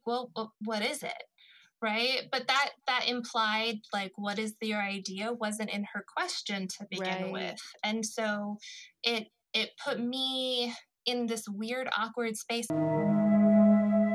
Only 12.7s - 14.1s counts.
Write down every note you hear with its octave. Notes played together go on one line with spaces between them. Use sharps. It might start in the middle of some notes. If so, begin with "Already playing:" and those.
Already playing: D#3 E5
G#3
E5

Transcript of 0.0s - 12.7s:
well, what is it? right but that that implied like what is your idea wasn't in her question to begin right. with and so it it put me in this weird awkward space